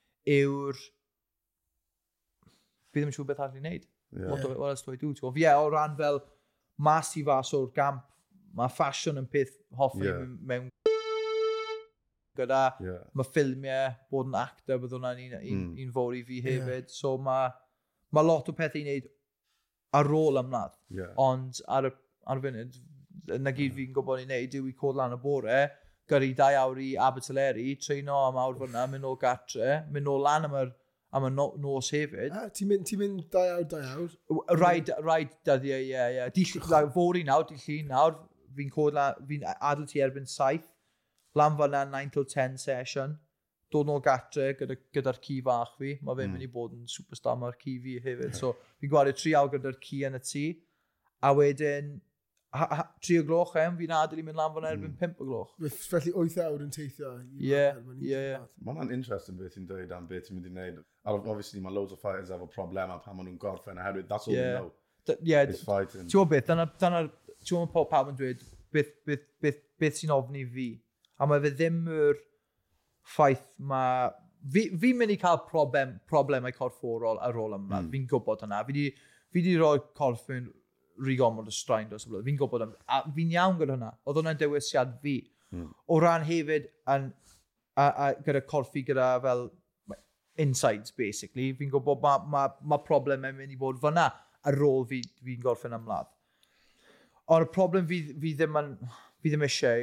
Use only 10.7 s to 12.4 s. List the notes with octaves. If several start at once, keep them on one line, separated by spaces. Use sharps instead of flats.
A4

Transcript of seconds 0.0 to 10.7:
yw'r... Fi ddim yn siŵr beth arall i wneud. Yeah. What, what else do I do? Ie, yeah, o ran fel mas i fas o'r gamp, mae ffasiwn yn peth hoffi yeah. mewn